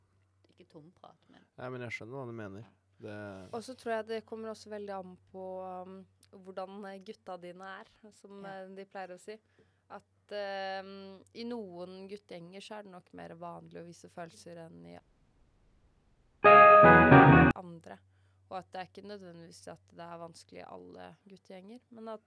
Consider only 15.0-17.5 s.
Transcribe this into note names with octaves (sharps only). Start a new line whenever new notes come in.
G#4 D#5 F5
E2 F#3 G#4 B4
C#3 F#3 F#4 G4 A#4
E2 F#4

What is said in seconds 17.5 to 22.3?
andre. Og at det er ikke nødvendigvis at det er vanskelig i alle guttegjenger, men at